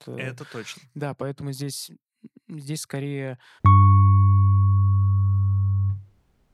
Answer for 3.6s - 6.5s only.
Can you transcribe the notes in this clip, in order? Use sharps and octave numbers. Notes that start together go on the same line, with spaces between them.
G2 C#6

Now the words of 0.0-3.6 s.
Это точно. Да, поэтому здесь, здесь скорее